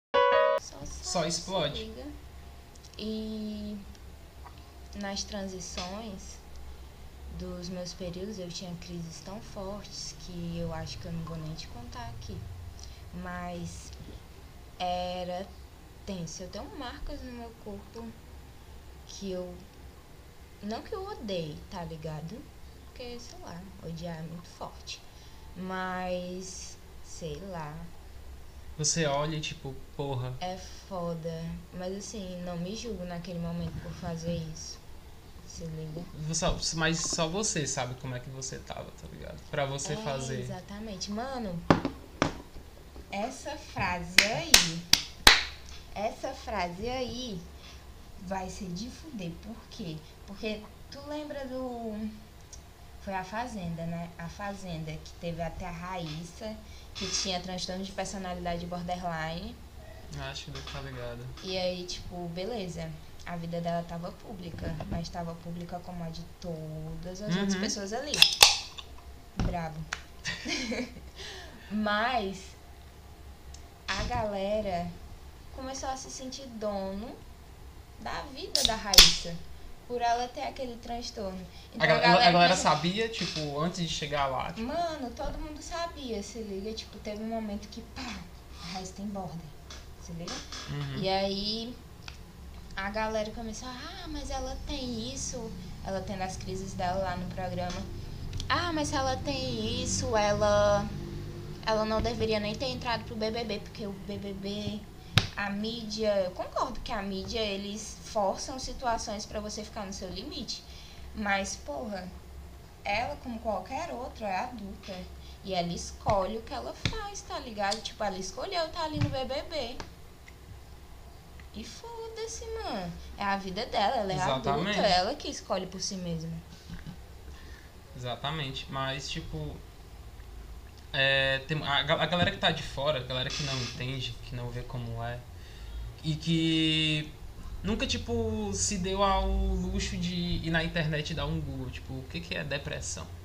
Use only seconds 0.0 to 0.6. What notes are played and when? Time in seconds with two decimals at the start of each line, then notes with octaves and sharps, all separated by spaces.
0.14 B4 C#5
0.32 C#5 D#5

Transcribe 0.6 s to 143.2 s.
Só, Só sai, explode. se liga. E nas transições dos meus períodos eu tinha crises tão fortes que eu acho que eu não vou nem te contar aqui. Mas era tenso. Eu tenho marcas no meu corpo que eu. Não que eu odeie, tá ligado? Porque, sei lá, odiar é muito forte. Mas, sei lá, Você olha e tipo, porra. é foda. Mas assim, não me julgo naquele momento por fazer isso. Só, mas só você sabe como é que você tava, tá ligado? Pra você É, fazer. Exatamente. Mano, essa frase aí. Essa frase aí vai ser de fuder. Por quê? Porque tu lembra do. Foi a Fazenda, né? A Fazenda, que teve até a Raíssa, que tinha transtorno de personalidade borderline. Acho que deve estar ligado. E aí, tipo, beleza. A vida dela tava pública, mas tava pública como a de todas as outras Uhum. pessoas ali. Brabo. mas a galera começou a se sentir dono da vida da Raíssa. Por ela ter aquele transtorno. A, gal- a galera, começou- sabia, tipo, antes de chegar lá. Tipo, Mano, todo mundo sabia, se liga. Tipo, teve um momento que, pá, a Raíssa tem border. Se liga? uhum. E aí a galera começou, ah, mas ela tem isso, ela tendo as crises dela lá no programa. Ah, mas ela tem isso, ela ela não deveria nem ter entrado pro BBB, porque o BBB, a mídia, eu concordo que a mídia eles forçam situações pra você ficar no seu limite. Mas, porra, ela como qualquer outra é adulta. E ela escolhe o que ela faz, tá ligado? Tipo, ela escolheu estar ali no BBB. E foda-se, mano. É a vida dela, ela é Exatamente. adulta, ela que escolhe por si mesma. Exatamente. Mas, tipo. É, tem, a, a galera que tá de fora, a galera que não entende, que não vê como é. E que nunca, tipo, se deu ao luxo de ir na internet e dar um Google. Tipo, o que, que é depressão?